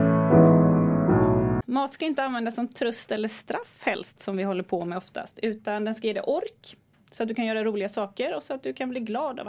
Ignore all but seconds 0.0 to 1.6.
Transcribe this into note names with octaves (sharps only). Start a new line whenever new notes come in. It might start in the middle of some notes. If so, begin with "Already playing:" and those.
Already playing: A2 E3 A3 C#4 E4
A1 G#2 E3 B3
B1 A2 F#3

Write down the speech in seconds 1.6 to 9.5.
Mat ska inte användas som tröst eller straff helst som vi håller på med oftast. Utan den ska ge dig ork. Så att du kan göra roliga saker och så att du kan bli glad av